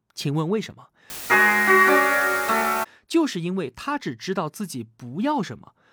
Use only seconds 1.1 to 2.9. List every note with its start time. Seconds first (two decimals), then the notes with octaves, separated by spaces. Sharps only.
1.30 G#3 F#4 G#4 A#4
1.67 F#4
1.87 C#4 D5
2.48 A3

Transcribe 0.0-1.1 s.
请问为什么？